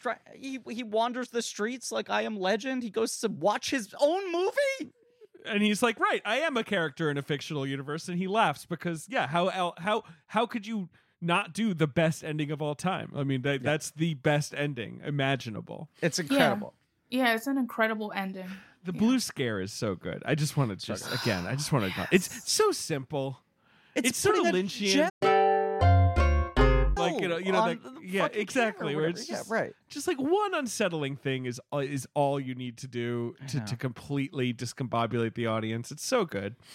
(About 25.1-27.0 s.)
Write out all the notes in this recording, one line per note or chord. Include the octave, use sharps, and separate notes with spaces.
G3 A4 G5
F#2 C5 F5
D2 F4 C5 C#5
G1 C3 G#4 C5